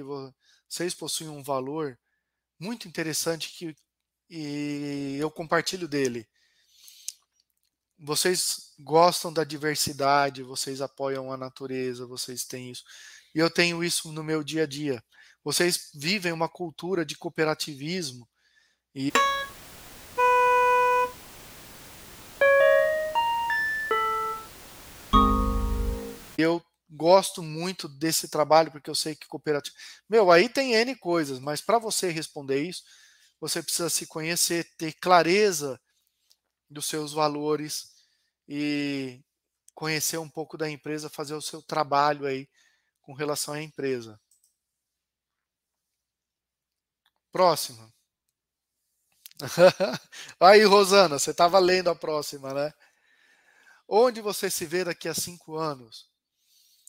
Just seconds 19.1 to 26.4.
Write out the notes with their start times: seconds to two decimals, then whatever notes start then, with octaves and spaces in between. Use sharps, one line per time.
19.15 C#5
20.18 B4
22.41 C#5
22.60 D#5
23.15 A#5
23.50 A6
23.91 A4
25.13 D1 G1 G#3 C4 A#4 C#6 D#6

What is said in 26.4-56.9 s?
eu gosto muito desse trabalho porque eu sei que cooperativo. Meu, aí tem N coisas, mas para você responder isso, você precisa se conhecer, ter clareza dos seus valores e conhecer um pouco da empresa, fazer o seu trabalho aí com relação à empresa. Próxima. aí, Rosana, você estava lendo a próxima, né? Onde você se vê daqui a cinco anos?